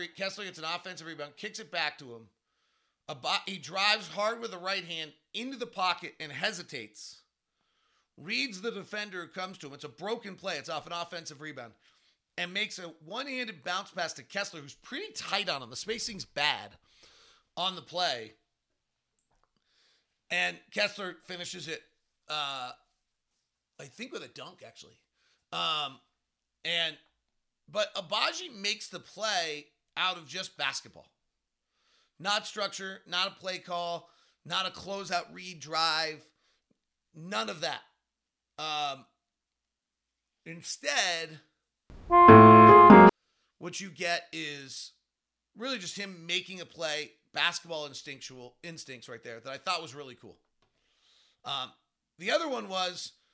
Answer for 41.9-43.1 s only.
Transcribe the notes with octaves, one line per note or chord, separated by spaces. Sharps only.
F4
A2
G#4
F#3 G#3 A#3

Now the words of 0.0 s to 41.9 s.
Re- Kessler gets an offensive rebound, kicks it back to him. Bo- he drives hard with the right hand into the pocket and hesitates. Reads the defender who comes to him. It's a broken play. It's off an offensive rebound, and makes a one-handed bounce pass to Kessler, who's pretty tight on him. The spacing's bad on the play, and Kessler finishes it. Uh, I think with a dunk actually. Um, and but Agbaji makes the play out of just basketball. Not structure, not a play call, not a closeout read drive, none of that. Um, instead,